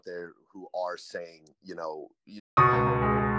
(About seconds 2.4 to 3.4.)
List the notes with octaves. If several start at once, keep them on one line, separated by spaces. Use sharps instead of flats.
B2 C#6 D#6
C#2
C#2
G#3
G#3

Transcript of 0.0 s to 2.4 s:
there who are saying, you know, you